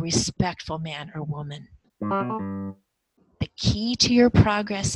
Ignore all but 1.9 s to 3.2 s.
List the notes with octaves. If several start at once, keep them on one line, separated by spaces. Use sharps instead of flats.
G#2
G3
B2
A3
G2